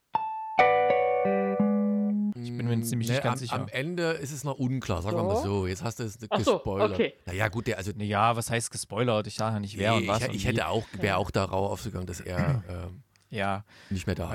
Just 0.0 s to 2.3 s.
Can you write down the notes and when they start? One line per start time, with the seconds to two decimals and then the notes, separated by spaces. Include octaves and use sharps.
0.15 A5
0.59 B4 D5 F#5
0.90 C#5
1.25 G3
1.60 G#3